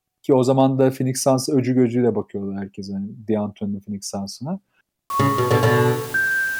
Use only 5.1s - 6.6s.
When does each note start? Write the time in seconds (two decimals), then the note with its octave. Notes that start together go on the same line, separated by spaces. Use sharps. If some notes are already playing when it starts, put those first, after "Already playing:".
Already playing: C#6
5.19 C#3
5.38 B2
5.51 B2 D3
5.63 B2 D3
6.14 G6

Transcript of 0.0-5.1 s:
Ki o zaman da Phoenix Suns'a öcü gözüyle bakıyordu herkes hani D'Antoni'nin Phoenix Suns'ına.